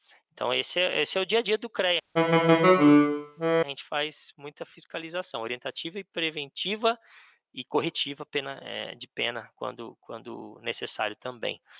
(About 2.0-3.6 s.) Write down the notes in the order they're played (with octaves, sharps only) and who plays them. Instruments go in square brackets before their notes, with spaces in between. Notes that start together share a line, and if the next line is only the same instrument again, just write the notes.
[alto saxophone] E3
E3
E3
F#3
D3
E3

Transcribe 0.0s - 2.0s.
Então, esse é, esse é o dia a dia do CREA.